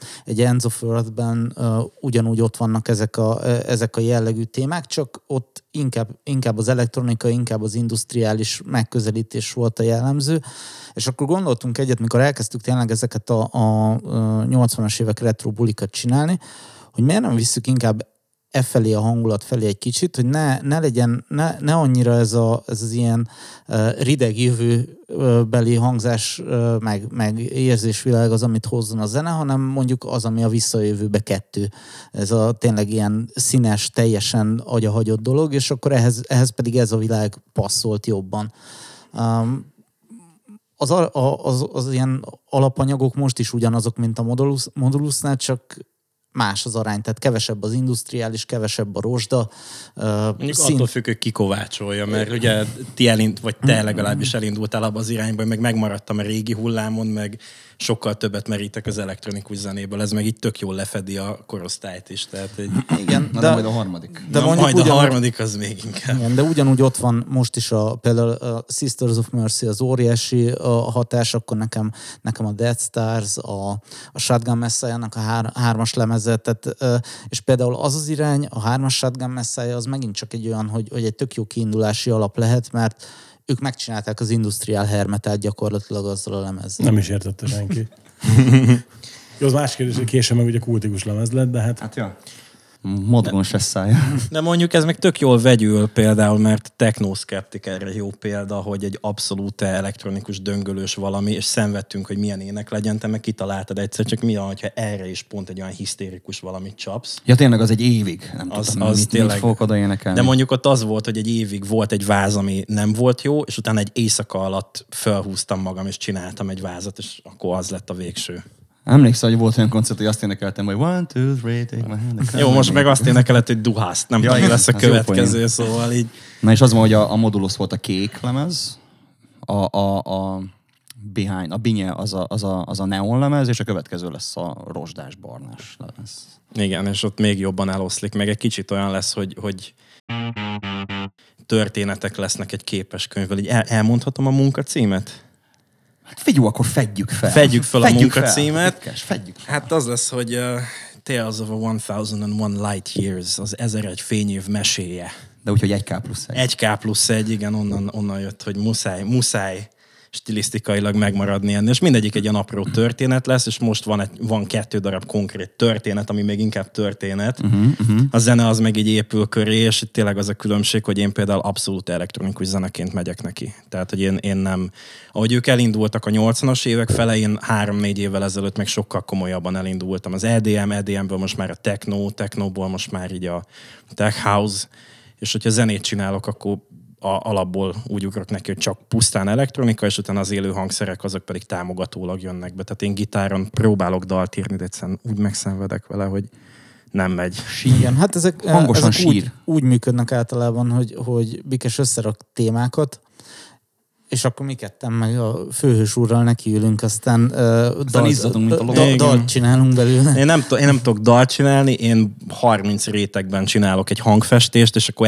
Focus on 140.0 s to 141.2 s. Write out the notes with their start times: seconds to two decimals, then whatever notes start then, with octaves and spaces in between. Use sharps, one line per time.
140.10 A#2
140.37 G#2
140.63 G2
140.90 G2